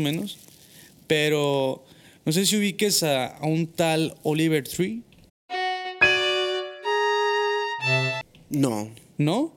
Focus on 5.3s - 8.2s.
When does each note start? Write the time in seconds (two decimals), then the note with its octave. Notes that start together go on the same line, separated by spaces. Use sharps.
5.50 F#4
6.01 F#4 D5 G#6 D#7
6.84 G#4 A#5
7.81 C3 E5 A5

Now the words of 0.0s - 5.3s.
o menos, pero no sé si ubiques a, a un tal Oliver Tree,